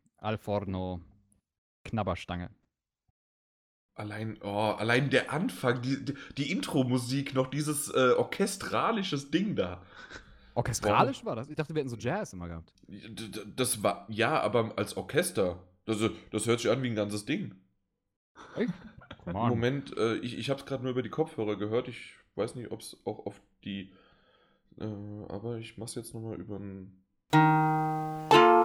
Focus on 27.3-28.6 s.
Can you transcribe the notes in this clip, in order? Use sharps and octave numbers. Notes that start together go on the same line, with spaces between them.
D#3
A#3 F4 A4 A5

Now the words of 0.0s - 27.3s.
al Forno Knabberstange. Allein, oh, allein der Anfang, die, die, die Intro-Musik, noch dieses äh, orchestralisches Ding da. Orchestralisch war das? Ich dachte, wir hätten so Jazz immer gehabt. Das war, ja, aber als Orchester. Das, das hört sich an wie ein ganzes Ding. On. Moment, äh, ich, ich habe es gerade nur über die Kopfhörer gehört. Ich weiß nicht, ob es auch auf die. Äh, aber ich mache es jetzt nochmal über.